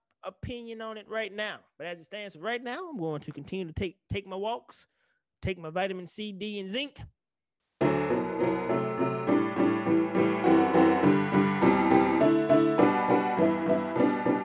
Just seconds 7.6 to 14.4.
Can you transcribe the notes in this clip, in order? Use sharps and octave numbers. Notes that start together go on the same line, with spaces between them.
D2 D3 F#3 A3
C2 B2 F#3 B3
C2 B2 F#3 B3
C3 F#3 A3
C3 F#3 A3
A2 G3 D4
A2 G3 D4
A2 E3 G3
A2 E3 G3
F#2 E3 G3 C4 F#4
F#2 E3 G3 C4 F#4
G2 D3 G3
G2 D3 G3
E2 B2 G3 C4
E2 B2 G3 C4
D3 A3 E4
D3 A3 E4
B2 G3 D4 F#4 B4
B2 G3 D4 F#4 B4
G2 E3 B3 E4
G2 E3 B3 E4
B2 G3 B3 D4
B2 G3 B3 D4